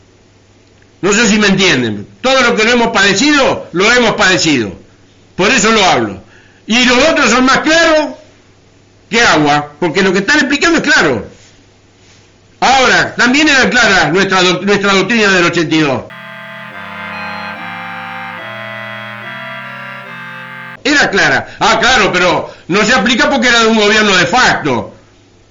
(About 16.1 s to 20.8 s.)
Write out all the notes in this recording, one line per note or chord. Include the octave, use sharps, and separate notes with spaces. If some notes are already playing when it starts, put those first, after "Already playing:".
Already playing: C3 F3 G#3 E5
G2 F3 G#3 F5
G#5
G#2 F3 A#3 G5
A#2 G#3 E5
C3 G3 A#3 E5
C#5
C3 F3 A#3 C5